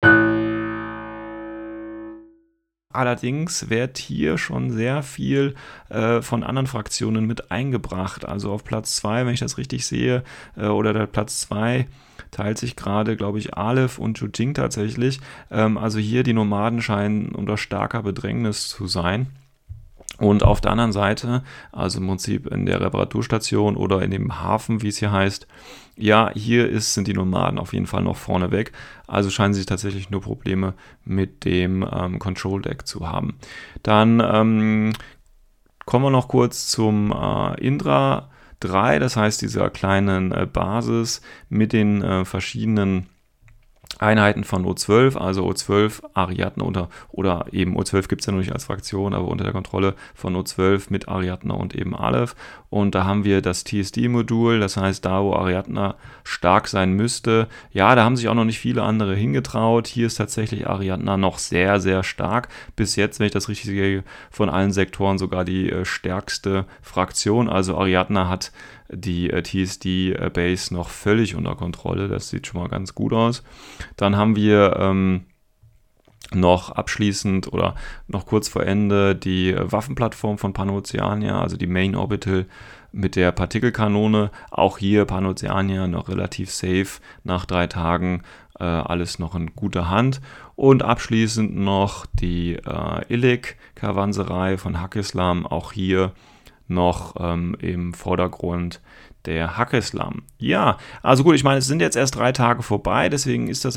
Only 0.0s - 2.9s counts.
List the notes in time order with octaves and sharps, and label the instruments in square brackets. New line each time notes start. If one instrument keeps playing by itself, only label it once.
[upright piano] A1 F#6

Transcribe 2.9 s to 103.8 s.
Allerdings wird hier schon sehr viel äh, von anderen Fraktionen mit eingebracht. Also auf Platz 2, wenn ich das richtig sehe, äh, oder der Platz 2 teilt sich gerade, glaube ich, Aleph und Jujing tatsächlich. Ähm, also hier die Nomaden scheinen unter starker Bedrängnis zu sein. Und auf der anderen Seite, also im Prinzip in der Reparaturstation oder in dem Hafen, wie es hier heißt, ja, hier ist, sind die Nomaden auf jeden Fall noch vorne weg. Also scheinen sie tatsächlich nur Probleme mit dem ähm, Control Deck zu haben. Dann ähm, kommen wir noch kurz zum äh, Indra 3, das heißt dieser kleinen äh, Basis mit den äh, verschiedenen Einheiten von O12, also O12 Ariadne unter, oder eben O12 gibt es ja noch nicht als Fraktion, aber unter der Kontrolle von O12 mit Ariadne und eben Aleph. Und da haben wir das TSD-Modul, das heißt, da wo Ariadne stark sein müsste, ja, da haben sich auch noch nicht viele andere hingetraut. Hier ist tatsächlich Ariadne noch sehr, sehr stark. Bis jetzt, wenn ich das richtig sehe, von allen Sektoren sogar die äh, stärkste Fraktion. Also Ariadne hat die äh, TSD-Base noch völlig unter Kontrolle. Das sieht schon mal ganz gut aus. Dann haben wir ähm, noch abschließend oder noch kurz vor Ende die Waffenplattform von Panoceania, also die Main Orbital mit der Partikelkanone. Auch hier Panoceania noch relativ safe nach drei Tagen. Äh, alles noch in guter Hand. Und abschließend noch die äh, Illik-Karawanserei von Hakislam. Auch hier noch ähm, im Vordergrund der Hackeslam. Ja, also gut, ich meine, es sind jetzt erst drei Tage vorbei, deswegen ist das